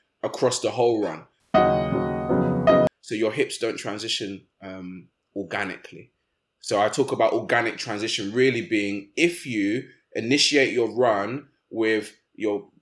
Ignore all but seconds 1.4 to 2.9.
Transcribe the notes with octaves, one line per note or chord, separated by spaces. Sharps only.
D#2 C#3 F#3 D#5 F#5
D#2 C#3 F#3
F2 C#3 F#3 B3
C#3 F#3 B3 D#5